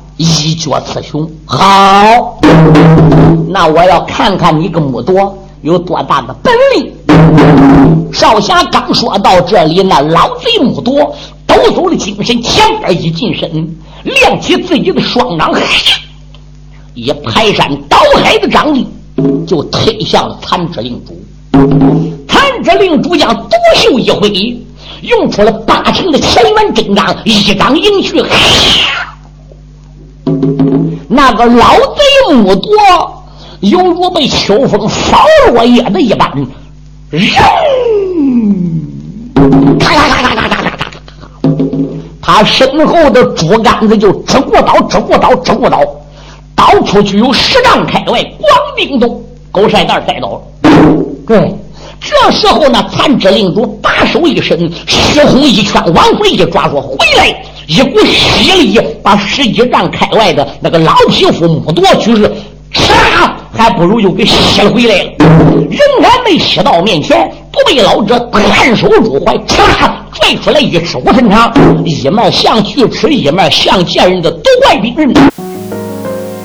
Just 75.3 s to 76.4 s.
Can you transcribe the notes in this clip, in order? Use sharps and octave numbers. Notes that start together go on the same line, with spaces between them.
F#3 F#4
G#2
G#2 A#4
C#4
F#3 C5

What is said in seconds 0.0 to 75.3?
一决雌雄。好，那我要看看你个木铎有多大的本领。少侠刚说到这里，那老贼木铎抖擞了精神，前边一近身。亮起自己的双掌，一排山倒海的掌力，就推向了残肢令主。残肢令主将独袖一挥，用出了八成的乾元真掌，一掌迎去。那个老贼木铎，犹如被秋风扫落叶的一般，人。他身后的竹竿子就直过刀，直过刀，直过刀，刀出去有十丈开外，咣叮咚，狗晒蛋栽倒了。对，这时候呢，残肢领主把手一伸，血红一拳，往回一抓，说：“回来！”一股吸力把十几丈开外的那个老匹夫木夺去是，唰，还不如又给吸了回来了。仍然没吸到面前，不被老者探手入怀，唰。拽出来一尺五寸长，一面像锯齿，一面像剑人的毒怪兵刃